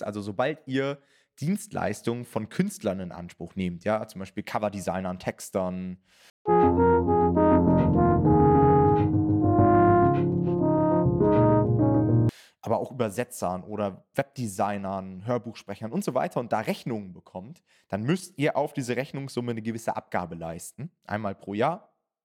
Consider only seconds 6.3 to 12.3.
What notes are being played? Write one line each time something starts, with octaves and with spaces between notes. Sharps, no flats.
F3 G#4
F2
F2 A#4
F3
F2 G#4
F2
G#3 D#4
F2
F1 D#4
D#2
A#3 F4
D#2
D#2 G#4
C#3
C#3
D#2
G#2
G#2
G#2
G#2
G#1 F4
G#1
F3
G#2
C#3
F3
F3
F3
C#3 D#4
F3
F3
C#2
G#3 D#4
A#2
G#3
A#2
C#4 D#4
D#4
A#2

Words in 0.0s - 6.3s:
Also, sobald ihr Dienstleistungen von Künstlern in Anspruch nehmt, ja, zum Beispiel Coverdesignern, Textern,